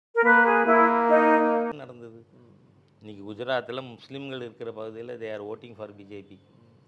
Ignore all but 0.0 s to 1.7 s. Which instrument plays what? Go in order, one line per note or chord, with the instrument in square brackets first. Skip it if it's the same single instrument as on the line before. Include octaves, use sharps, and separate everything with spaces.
[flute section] A#4
[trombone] A#3 [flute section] B4
[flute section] G#4
[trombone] A#3 [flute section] E4
[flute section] D#4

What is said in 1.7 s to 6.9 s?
நடந்தது? இன்றைக்கி குஜராத்தில் முஸ்லீம்கள் இருக்கிற பகுதியில் they are voting for BJP